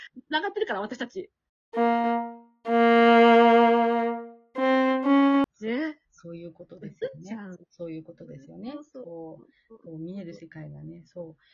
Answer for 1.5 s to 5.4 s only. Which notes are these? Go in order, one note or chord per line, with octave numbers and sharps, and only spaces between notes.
A#3
A#3
C4
C#4